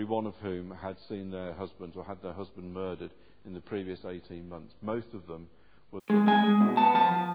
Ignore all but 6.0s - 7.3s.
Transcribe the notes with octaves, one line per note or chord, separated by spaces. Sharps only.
G#3
G#3 G#5
G#3
B2
B3 A5
F3 A5
F3